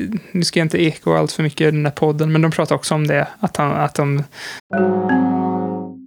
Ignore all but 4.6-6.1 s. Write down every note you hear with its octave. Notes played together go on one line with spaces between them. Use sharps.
G#2 F#3 G3 F#4
C4 G#5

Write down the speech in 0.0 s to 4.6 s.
nu ska jag inte eko allt för mycket i den där podden, men de pratar också om det, att, han, att, de,